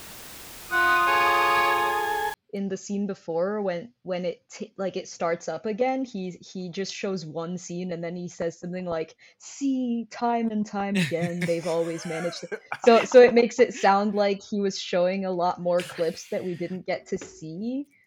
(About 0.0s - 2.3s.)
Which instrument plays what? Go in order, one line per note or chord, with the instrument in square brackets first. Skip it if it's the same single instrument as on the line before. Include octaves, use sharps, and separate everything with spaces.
[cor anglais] F4 [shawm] F#5 [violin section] D#6
[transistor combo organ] G#4 A4 G#5 [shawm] C#5